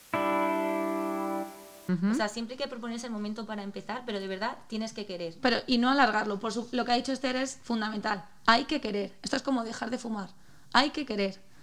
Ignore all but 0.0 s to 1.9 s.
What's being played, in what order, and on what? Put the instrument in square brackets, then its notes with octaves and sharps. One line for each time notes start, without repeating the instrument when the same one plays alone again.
[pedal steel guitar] G3 D4 E4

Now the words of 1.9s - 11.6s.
O sea, siempre hay que proponerse el momento para empezar, pero de verdad tienes que querer. Pero, y no alargarlo. Por su- lo que ha dicho Esther es fundamental. Hay que querer. Esto es como dejar de fumar. Hay que querer.